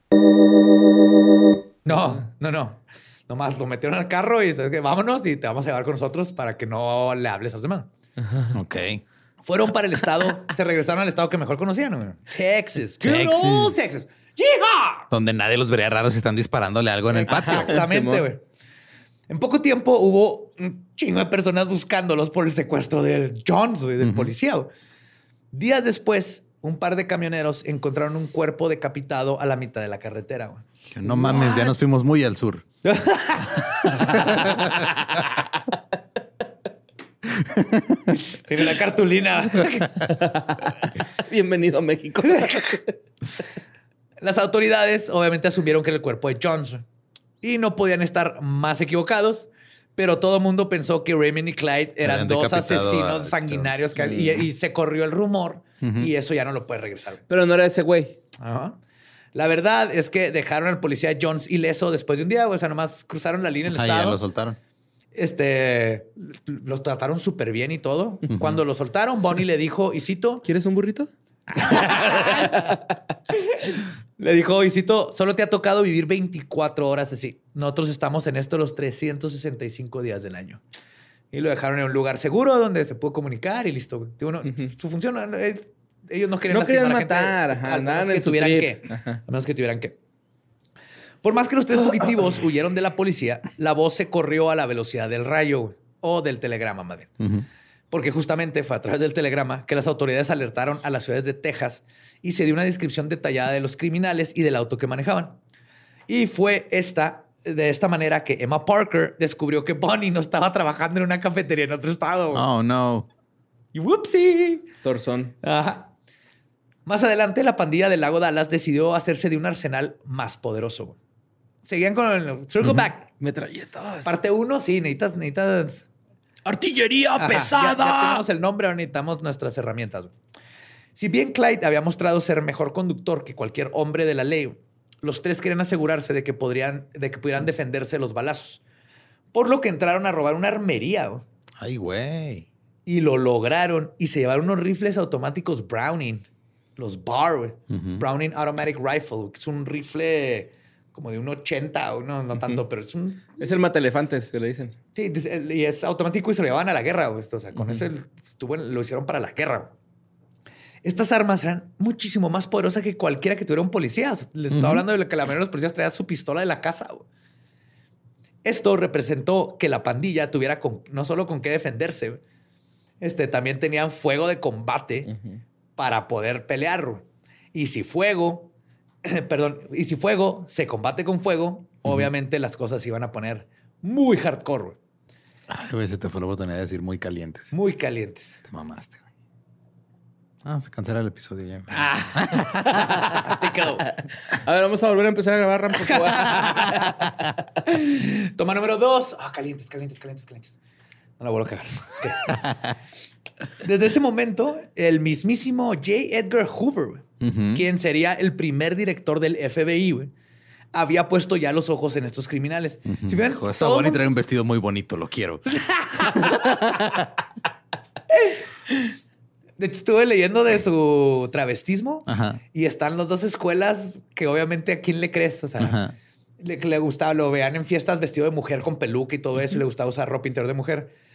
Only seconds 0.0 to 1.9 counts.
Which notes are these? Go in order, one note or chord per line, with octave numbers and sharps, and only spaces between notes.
G#3 D#4 G4 B4 D5 A#6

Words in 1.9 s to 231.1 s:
No, no, no. Nomás lo metieron al carro y dice, vámonos y te vamos a llevar con nosotros para que no le hables a los demás. Ok. Fueron para el estado, se regresaron al estado que mejor conocían, güey. Texas. Texas. Texas. Donde nadie los vería raros si están disparándole algo en el patio. Exactamente, güey. En poco tiempo hubo un chingo de personas buscándolos por el secuestro del Jones, güey, del policía. Días después, un par de camioneros encontraron un cuerpo decapitado a la mitad de la carretera. güey. No mames, ya nos fuimos muy al sur. Tiene la cartulina. Bienvenido a México. Las autoridades obviamente asumieron que era el cuerpo de Jones güey. Y no podían estar más equivocados Pero todo el mundo pensó que Raymond y Clyde eran dos asesinos a sanguinarios que- y, y se corrió el rumor y eso ya no lo puede regresar. Pero no era ese güey. Ajá. La verdad es que dejaron al policía Jones ileso después de un día, güey. o sea, nomás cruzaron la línea en el Ah, ya estado. lo soltaron. Este, los trataron súper bien y todo. Cuando lo soltaron, Bonnie le dijo, y cito, ¿Quieres un burrito? le dijo, y cito, solo te ha tocado vivir 24 horas así. Nosotros estamos en esto los 365 días del año. Y lo dejaron en un lugar seguro donde se pudo comunicar y listo. güey. Digo, no, Su función, eh, ellos no querían No querían a gente, matar, ajá, al menos que tuvieran trip. que. Ajá. A menos que tuvieran que. Por más que los tres fugitivos huyeron de la policía, la voz se corrió a la velocidad del rayo o del telegrama, más bien. Ujú. Porque justamente fue a través del telegrama que las autoridades alertaron a las ciudades de Texas y se dio una descripción detallada de los criminales y del auto que manejaban. Y fue esta, de esta manera que Emma Parker descubrió que Bonnie no estaba trabajando en una cafetería en otro estado. Oh, no. Y whoopsie. Torzón. Ajá. Más adelante, la pandilla del lago Dallas decidió hacerse de un arsenal más poderoso. Seguían con el Circle Back. Metralletas. Parte uno, sí, necesitas, necesitas Artillería Ajá, Ya, ya tenemos el nombre, ahora necesitamos nuestras herramientas. Si bien Clyde había mostrado ser mejor conductor que cualquier hombre de la ley, los tres querían asegurarse de que, podrían, de que pudieran defenderse de los balazos. Por lo que entraron a robar una armería güey, Ay, güey. y lo lograron y se llevaron unos rifles automáticos Browning, los BAR, güey. Browning Automatic Rifle, que es un rifle como de un 80, o no, no tanto, pero es un Es el matelefantes que le dicen. Sí, y es automático y se lo llevaban a la guerra. güey. O sea, con eso estuvo en- lo hicieron para la guerra. Estas armas eran muchísimo más poderosas que cualquiera que tuviera un policía. O sea, les estaba hablando de que la mayoría de los policías traían su pistola de la casa. güey. Esto representó que la pandilla tuviera con- no solo con qué defenderse, güey, este, también tenían fuego de combate para poder pelear. Y si fuego, perdón, y si fuego se combate con fuego, obviamente las cosas se iban a poner muy hardcore, güey. Ay, güey, se te fue la oportunidad de decir muy calientes. muy calientes. Te mamaste, güey. Ah, se cancela el episodio ya. güey. Te quedó. A ver, vamos a volver a empezar a grabar, Ram, por favor. Toma número dos. Ah, calientes, calientes, calientes, calientes. No la vuelvo a cagar. Desde ese momento, el mismísimo J. Edgar Hoover, güey, quien sería el primer director del FBI, güey, había puesto ya los ojos en estos criminales. Si ven, Joder, esa todo mundo- trae un vestido muy bonito, lo quiero. De hecho, estuve leyendo de su travestismo Ajá. y están las dos escuelas que obviamente a quién le crees. O sea, Ajá. le, gustaba, lo vean en fiestas vestido de mujer con peluca y todo eso, y le gustaba usar ropa interior de mujer.